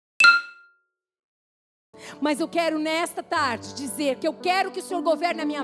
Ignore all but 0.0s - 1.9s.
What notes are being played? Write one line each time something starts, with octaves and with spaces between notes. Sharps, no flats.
F6 E7